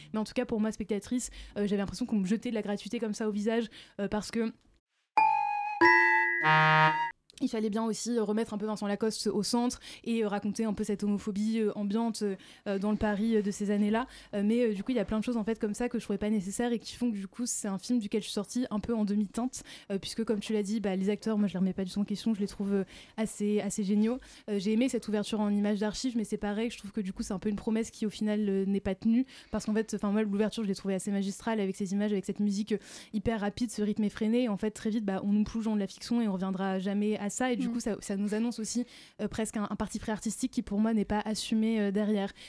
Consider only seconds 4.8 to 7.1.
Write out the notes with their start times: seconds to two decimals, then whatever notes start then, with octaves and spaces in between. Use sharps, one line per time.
5.17 G#5 A5
5.81 F4 A5 G#6 A#6 B6
6.43 D#3 A#5